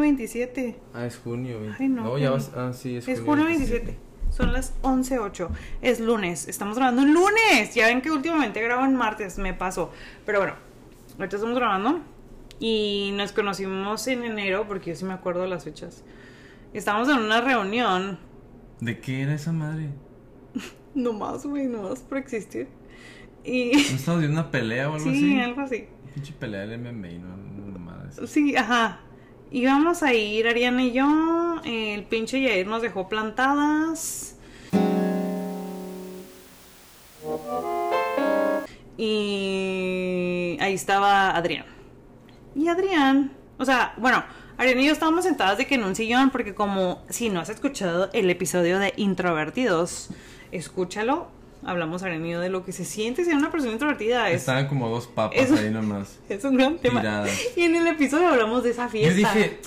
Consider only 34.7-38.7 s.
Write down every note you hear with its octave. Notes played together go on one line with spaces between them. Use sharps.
F#3 G#3 C4 D4 F#4
E2 D#3
F2 B3 D5
F4 G#4
A4 C5 C6
G3 G#3 C#4 D#4